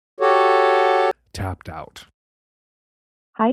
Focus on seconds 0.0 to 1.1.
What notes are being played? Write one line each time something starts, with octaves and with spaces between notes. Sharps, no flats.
F#4 G4 A4 C#5